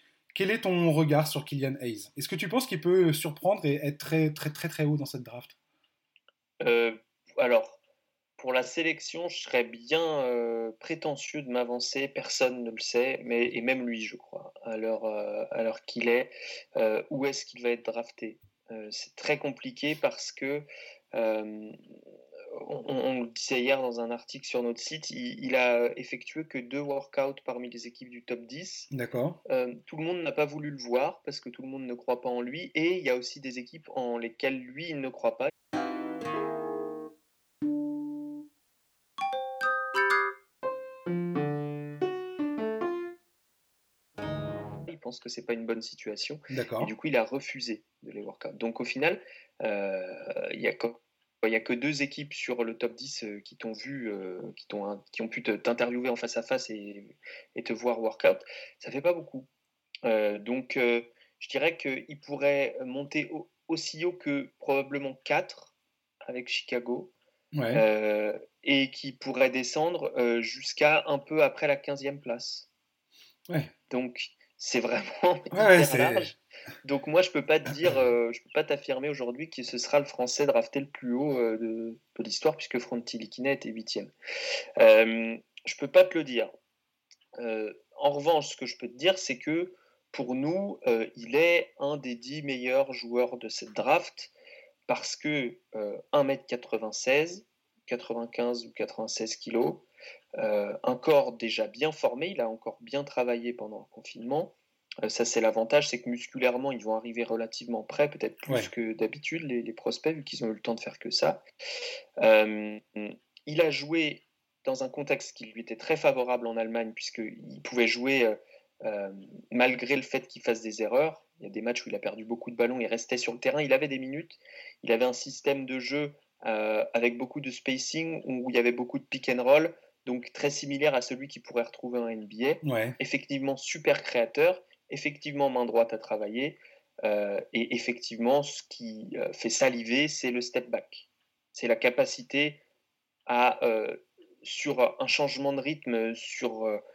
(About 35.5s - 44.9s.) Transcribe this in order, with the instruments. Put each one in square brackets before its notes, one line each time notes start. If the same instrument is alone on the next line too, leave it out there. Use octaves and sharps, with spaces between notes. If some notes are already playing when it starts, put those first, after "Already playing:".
[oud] E3 C4 G4 [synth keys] D#4 F#4 F5
[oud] D#3 A#3
[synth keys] E4 G#4
[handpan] D4
[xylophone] G5 C#6
C5
C5 D#6 G6
G4 B5 E6 G6 A6 C#7
D6 D#6 F6 F#6 G#6 C7
[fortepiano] C5
F3
D3
F#4
D4
A3
F4
[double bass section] D2 E3 F3 [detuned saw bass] G#2 [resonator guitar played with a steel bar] G#3 D#4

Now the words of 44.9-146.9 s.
Il pense que c'est pas une bonne situation. D'accord. Et du coup, il a refusé de les workouts. Donc au final, euh, il y a il n'y a que deux équipes sur le top 10 euh, qui t'ont vu, qui, qui ont pu t'interviewer en face à face et, te voir workout. Ça fait pas beaucoup. donc, je dirais qu'il pourrait monter aussi haut que probablement 4 avec Chicago. Euh, et qui pourrait descendre euh, jusqu'à un peu après la 15e place. Donc c'est vraiment large. Donc moi je peux pas te dire, euh, je peux pas t'affirmer aujourd'hui que ce sera le Français drafté le plus haut de, l'histoire puisque Fronti Likina était 8e. je peux pas te le dire. en revanche, ce que je peux te dire, c'est que pour nous, euh, il est un des dix meilleurs joueurs de cette draft parce que 1m96, euh, 95 ou 96 kg, euh, un corps déjà bien formé, il a encore bien travaillé pendant le confinement. Ça, c'est l'avantage, c'est que musculairement, ils vont arriver relativement près, peut-être plus que d'habitude, les, les, prospects, vu qu'ils ont eu le temps de faire que ça. il a joué dans un contexte qui lui était très favorable en Allemagne, puisqu'il pouvait jouer euh, malgré le fait qu'il fasse des erreurs. Il y a des matchs où il a perdu beaucoup de ballons, il restait sur le terrain, il avait des minutes, il avait un système de jeu euh, avec beaucoup de spacing où il y avait beaucoup de pick and roll, donc très similaire à celui qui pourrait retrouver un NBA. Effectivement, super créateur, effectivement main droite à travailler, euh, et effectivement, ce qui fait saliver, c'est le step back. C'est la capacité à, sur un changement de rythme, sur